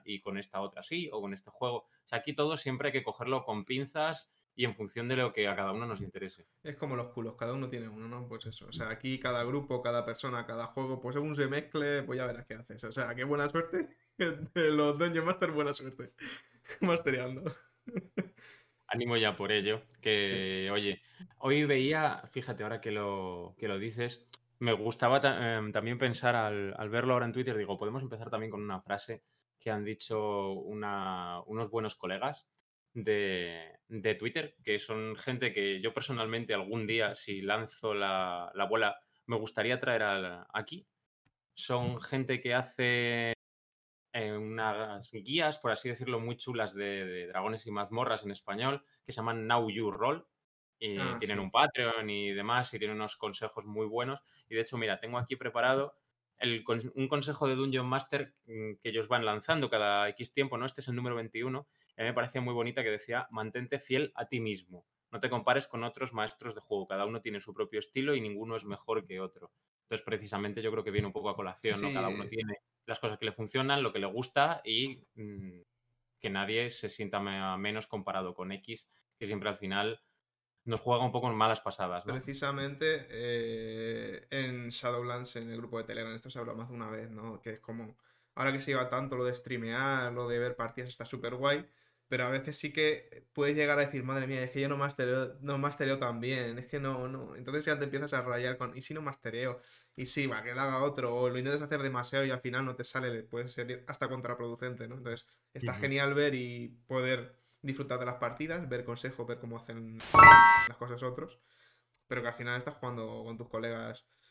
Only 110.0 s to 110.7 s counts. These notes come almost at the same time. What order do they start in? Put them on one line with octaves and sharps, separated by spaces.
C#6 E6 B6 A#5 G6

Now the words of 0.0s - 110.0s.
y con esta otra sí o con este juego. O sea, aquí todo siempre hay que cogerlo con pinzas y en función de lo que a cada uno nos interese. Es como los culos, cada uno tiene uno, ¿no? Pues eso, o sea, aquí cada grupo, cada persona, cada juego, pues según se mezcle, pues ya verás qué haces. O sea, qué buena suerte. los Dungeon Master, buena suerte. Mastereando. Ánimo ya por ello, que oye, hoy veía, fíjate ahora que lo, que lo dices, me gustaba em, también pensar al, verlo ahora en Twitter, digo, podemos empezar también con una frase que han dicho unos buenos colegas de, Twitter, que son gente que yo personalmente algún día, si lanzo la, la bola, me gustaría traer aquí. Son gente que hace eh, unas guías, por así decirlo, muy chulas de, dragones y mazmorras en español, que se llaman Now You Roll. Y ah, tienen un Patreon y demás, y tienen unos consejos muy buenos. Y de hecho, mira, tengo aquí preparado un consejo de Dungeon Master mm, que ellos van lanzando cada X tiempo, ¿no? Este es el número 21. Y a mí me parecía muy bonita que decía, mantente fiel a ti mismo. No te compares con otros maestros de juego. Cada uno tiene su propio estilo y ninguno es mejor que otro. Entonces, precisamente yo creo que viene un poco a colación, ¿no? Cada uno tiene las cosas que le funcionan, lo que le gusta y mm, que nadie se sienta menos comparado con X, que siempre al final nos juega un poco en malas pasadas. Precisamente eh, en Shadowlands, en el grupo de Telegram, esto se habla más de una vez, ¿no? Que es como, ahora que se lleva tanto lo de streamear, lo de ver partidas, está súper guay, pero a veces sí que puedes llegar a decir, madre mía, es que yo no mastereo, no mastereo tan bien, es que no, no. Entonces ya te empiezas a rayar con, ¿y si no mastereo? Y sí, va, que lo haga otro, o lo intentas hacer demasiado y al final no te sale, puede ser hasta contraproducente, ¿no? Entonces está genial ver y poder disfrutar de las partidas, ver consejos, ver cómo hacen